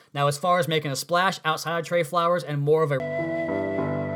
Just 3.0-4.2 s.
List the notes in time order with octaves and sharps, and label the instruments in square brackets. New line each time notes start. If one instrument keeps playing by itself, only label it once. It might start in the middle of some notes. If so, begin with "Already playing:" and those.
Already playing: [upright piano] G1 B3 [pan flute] E5
[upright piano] E3
G2
G1